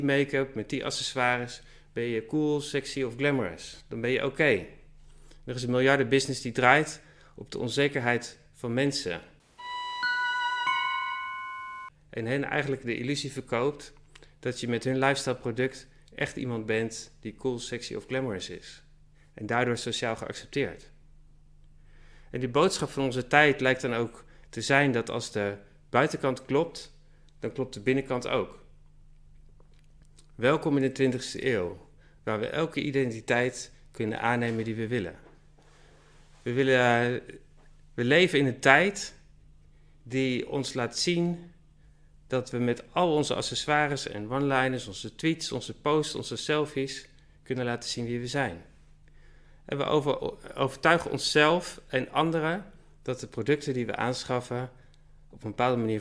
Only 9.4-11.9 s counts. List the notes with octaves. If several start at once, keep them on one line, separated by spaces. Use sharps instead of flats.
B5
F#6
C6 C#7 F#7